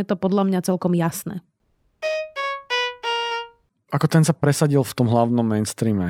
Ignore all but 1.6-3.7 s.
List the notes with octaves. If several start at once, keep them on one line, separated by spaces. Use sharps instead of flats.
D#5
C#5
B4
A#4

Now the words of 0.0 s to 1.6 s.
je to podľa mňa celkom jasné.